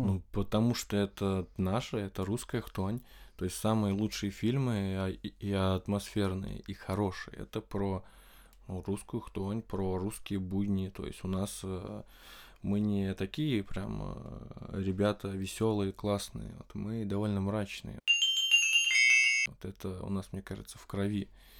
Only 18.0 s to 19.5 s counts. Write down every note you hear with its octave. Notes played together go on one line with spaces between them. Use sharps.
F7
G7
G7
F7
E7
F7
F7
C7
C#7
E7
F7